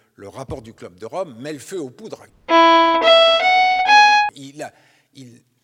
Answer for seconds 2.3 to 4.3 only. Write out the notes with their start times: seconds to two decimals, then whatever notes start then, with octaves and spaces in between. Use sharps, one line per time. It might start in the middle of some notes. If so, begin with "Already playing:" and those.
2.49 E4
3.03 E5
3.42 F#5
3.87 G#5